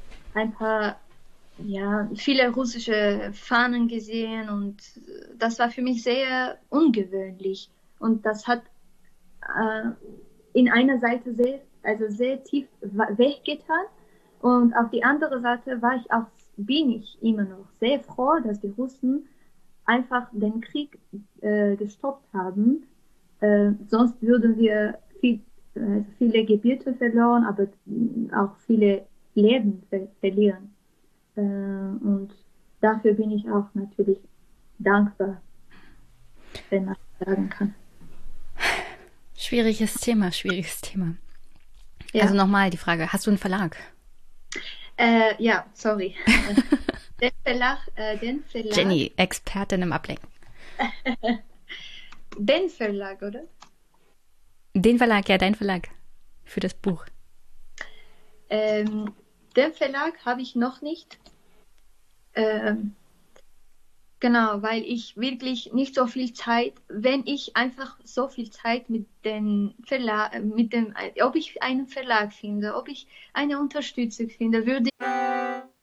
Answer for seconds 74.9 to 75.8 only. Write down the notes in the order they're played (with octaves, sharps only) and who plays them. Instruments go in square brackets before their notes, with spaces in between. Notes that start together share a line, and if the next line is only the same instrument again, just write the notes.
[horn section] B3 C4 G4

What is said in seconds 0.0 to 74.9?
ein paar, ja, viele russische Fahnen gesehen und das war für mich sehr ungewöhnlich. Und das hat äh, in einer Seite sehr, also sehr tief weggetan. Und auf die andere Seite war ich auch, bin ich immer noch sehr froh, dass die Russen einfach den Krieg äh, gestoppt haben. Äh, sonst würden wir viel also viele Gebiete verloren, aber auch viele Leben ver verlieren. Äh, und dafür bin ich auch natürlich dankbar, wenn man sagen kann. Schwieriges Thema, schwieriges Thema. Ja. Also nochmal die Frage, hast du einen Verlag? Äh, ja, sorry. den, Verlag, äh, den Verlag. Jenny, Expertin im Ablenken. den Verlag, oder? Den Verlag, ja, dein Verlag für das Buch. Ähm, den Verlag habe ich noch nicht. Ähm, genau, weil ich wirklich nicht so viel Zeit, wenn ich einfach so viel Zeit mit dem Verlag, mit dem, ob ich einen Verlag finde, ob ich eine Unterstützung finde, würde